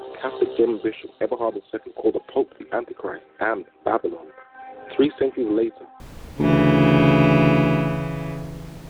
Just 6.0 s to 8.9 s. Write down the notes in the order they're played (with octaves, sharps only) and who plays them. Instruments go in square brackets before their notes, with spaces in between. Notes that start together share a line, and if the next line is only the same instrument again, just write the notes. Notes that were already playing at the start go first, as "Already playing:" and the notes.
[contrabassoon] D2 [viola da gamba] C#3 E3